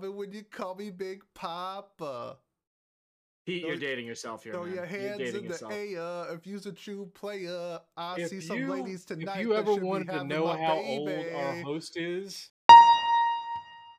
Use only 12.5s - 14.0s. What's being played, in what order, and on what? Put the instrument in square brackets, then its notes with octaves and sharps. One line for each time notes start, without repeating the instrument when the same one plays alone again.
[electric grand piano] A#5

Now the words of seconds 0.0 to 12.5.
it when you call me Big Papa. Pete, Throw- you're dating yourself here. Throw man. your You're hands dating in the yourself. air if you's a true player. I If see some you- ladies tonight. If you that ever should wanted to know my how old our host is,